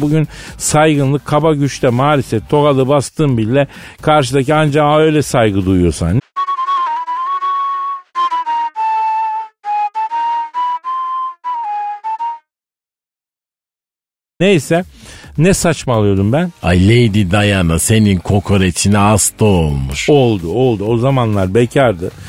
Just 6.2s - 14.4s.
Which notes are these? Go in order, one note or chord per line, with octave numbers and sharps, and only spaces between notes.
C#6
C#6
C6
C#6
C6
A#5
B5
B5
C6
C#6
C#6
C6
B5
A#5
A5
G#5
A5
A#5
B5
C6
B5
A#5
G#5
A5
A#5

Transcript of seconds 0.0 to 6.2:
Bugün saygınlık, kaba güçte maalesef tokadı bastığım bile karşıdaki ancak öyle saygı duyuyorsan.